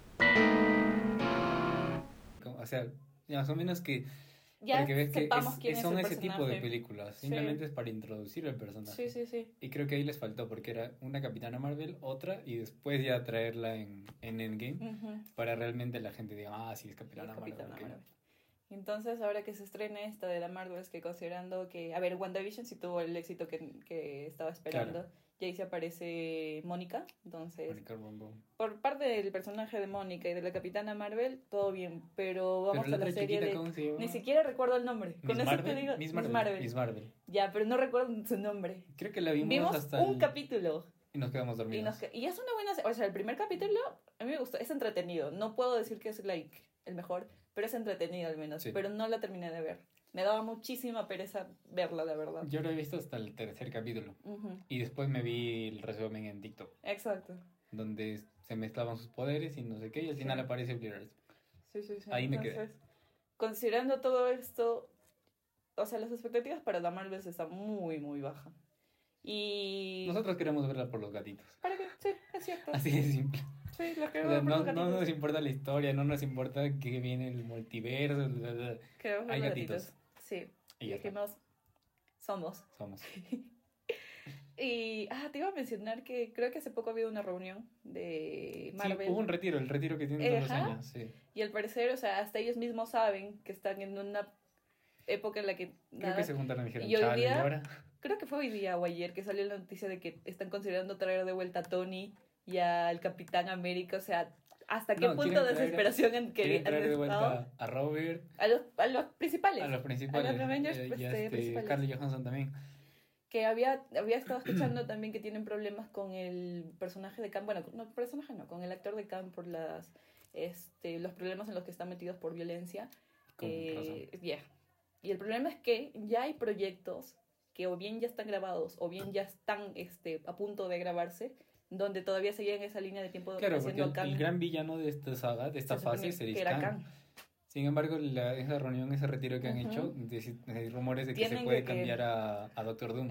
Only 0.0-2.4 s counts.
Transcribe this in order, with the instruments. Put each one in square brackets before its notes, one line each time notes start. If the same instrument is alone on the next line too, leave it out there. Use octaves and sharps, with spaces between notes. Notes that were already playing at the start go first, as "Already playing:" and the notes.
[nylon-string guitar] E2 [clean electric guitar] A#3 B4
[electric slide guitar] C3 G#3 G5 [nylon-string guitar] A3 [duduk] D#4
[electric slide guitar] C3 E3 F#3 [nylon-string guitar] C#4 [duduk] F4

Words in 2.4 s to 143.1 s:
que, o sea, más o menos que Ya porque ves que es- quién son el ese tipo de películas. Sí. Simplemente es para introducir al personaje. Sí, sí, sí. Y creo que ahí les faltó porque era una Capitana Marvel, otra, y después ya traerla en, en Endgame para realmente la gente diga, ah, sí, es Capitana, Sí, Capitana Marvel. ok". Marvel. Entonces, ahora que se estrene esta de la Marvel, es que considerando que, a ver, WandaVision sí tuvo el éxito que, que estaba esperando, Claro. Y ahí se aparece Mónica, entonces, Mónica por parte del personaje de Mónica y de la Capitana Marvel, todo bien, pero vamos Pero la a la serie de... ¿cómo se llama? Ni siquiera recuerdo el nombre, Miss con eso Marvel. te digo, Miss Miss Marvel. Miss Marvel. Ya, pero no recuerdo su nombre. Creo que la vimos, Vimos hasta un el- capítulo y nos quedamos y, dormidos. nos y es una buena... O sea, el primer capítulo a mí me gustó, es entretenido. No puedo decir que es like el mejor, pero es entretenido al menos. Sí. Pero no la terminé de ver. Me daba muchísima pereza verla, la verdad. Yo lo he visto hasta el tercer capítulo. Ujú, Y después me vi el resumen en TikTok, Exacto. donde se mezclaban sus poderes y no sé qué, y al Sí. final aparece Larson. Sí, sí, sí. Ahí me quedé. Entonces, Considerando todo esto, o sea, las expectativas para la Marvel están muy, muy bajas. Y... Nosotros queremos verla por los gatitos. ¿Para qué? Sí, es cierto. Así de simple. Sí, O sea, no, nos importa la historia, no nos importa que viene el multiverso. bla, bla. Queremos ver Hay gatitos. Sí. Y dijimos, somos. Somos. Y, ah, te iba a mencionar que creo que hace poco ha habido una reunión de Marvel. Sí, hubo un retiro, el retiro que tienen todos los años. Sí. Y al parecer, o sea, hasta ellos mismos saben que están en una época en la que... Creo que se juntaron y dijeron, Y hoy chale, día- ¿y ahora? Creo que fue hoy día o ayer que salió la noticia de que están considerando traer de vuelta a Tony y al Capitán América. O sea, ¿hasta qué No, punto de desesperación en que traer de vuelta a Robert, A los, a los principales. a los principales. A los Avengers, eh, pues, a este, principales. Scarlett Johansson también. Que había, había estado escuchando también que tienen problemas con el personaje de Khan. Bueno, no, personaje no, con el actor de Khan por las, este, los problemas en los que están metidos por violencia. Con Eh, yeah. Y el problema es que ya hay proyectos que o bien ya están grabados o bien ya están este, a punto de grabarse, donde todavía seguían esa línea de tiempo Claro, porque haciendo el, a Khan. el gran villano de esta saga, de esta Se fase, sería que era Khan. Khan. Sin embargo, la- esa reunión, ese retiro que han hecho, de- hay rumores de que se puede que- que- cambiar a, a Doctor Doom.